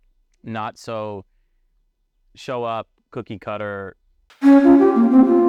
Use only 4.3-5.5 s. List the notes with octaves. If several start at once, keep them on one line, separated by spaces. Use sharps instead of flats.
C#4
F4
G4
A#3
C4
F4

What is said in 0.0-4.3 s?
not so show up, cookie cutter,